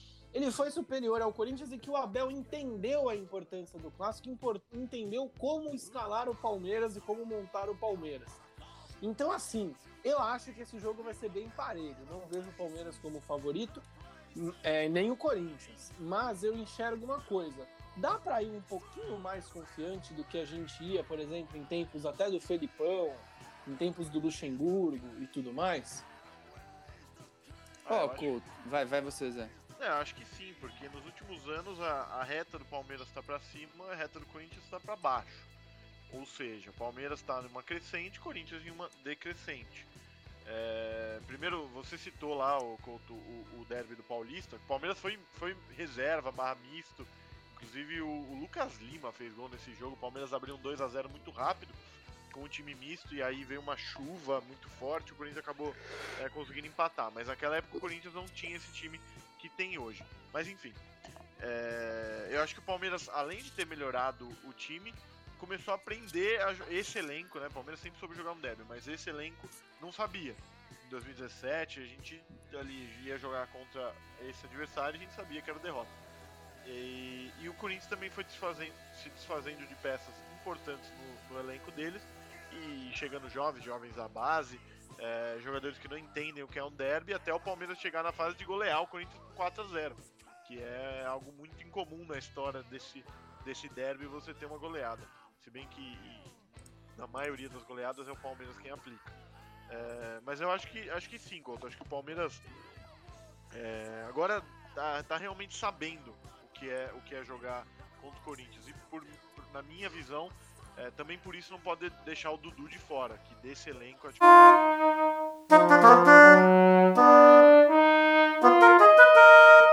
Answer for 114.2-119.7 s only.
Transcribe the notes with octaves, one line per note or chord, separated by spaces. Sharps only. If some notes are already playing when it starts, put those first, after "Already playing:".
Already playing: D#4 F4
F3 D#4
D4
A#3
B3
D4
F#3
B3 D4
D#4
B3 F4
A#4
G#4 D#5
B4
A#4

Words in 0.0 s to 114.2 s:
ele foi superior ao Corinthians e que o Abel entendeu a importância do clássico, entendeu como escalar o Palmeiras e como montar o Palmeiras. Então, assim, eu acho que esse jogo vai ser bem parelho. Não vejo o Palmeiras como favorito, é, nem o Corinthians. Mas eu enxergo uma coisa. Dá para ir um pouquinho mais confiante do que a gente ia, por exemplo, em tempos até do Felipão, em tempos do Luxemburgo e tudo mais? Ó, acho- Couto. Vai, vai você, Zé. É, acho que sim, porque nos últimos anos a, a reta do Palmeiras está para cima, a reta do Corinthians está para baixo. Ou seja, o Palmeiras está numa crescente, Corinthians em uma decrescente. É, primeiro, você citou lá o, o, o derby do Paulista. O Palmeiras foi, foi reserva, barra misto. Inclusive o, o, Lucas Lima fez gol nesse jogo. O Palmeiras abriu um 2 a 0 muito rápido com o time misto e aí veio uma chuva muito forte. O Corinthians acabou é, conseguindo empatar. Mas naquela época o Corinthians não tinha esse time que tem hoje. Mas enfim, é, eu acho que o Palmeiras, além de ter melhorado o time, começou a aprender a, esse elenco, né? O Palmeiras sempre soube jogar um derby, mas esse elenco não sabia. Em 2017 a gente ali ia jogar contra esse adversário e a gente sabia que era derrota. E, e o Corinthians também foi desfazendo, se desfazendo de peças importantes no, no elenco deles e chegando jovens, jovens da base, é, jogadores que não entendem o que é um derby, até o Palmeiras chegar na fase de golear o Corinthians 4 a 0 que é algo muito incomum na história desse, desse derby você ter uma goleada. Se bem que na maioria das goleadas é o Palmeiras quem aplica. É, mas eu acho que acho que sim, Couto. Acho que o Palmeiras é, agora tá, tá, realmente sabendo o que é o que é jogar contra o Corinthians. E por, por na minha visão, é, também por isso não pode deixar o Dudu de fora, que desse elenco acho